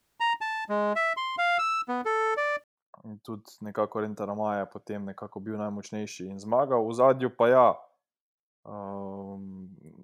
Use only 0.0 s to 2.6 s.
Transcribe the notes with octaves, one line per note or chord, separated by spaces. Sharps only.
A#5
A5
G#3
E5
C6
F5
E6
B3
A4
D5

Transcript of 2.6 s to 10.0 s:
tudi nekako Renta Maja je potem nekako bil najmočnejši in zmagal, v zadju pa ja. Um,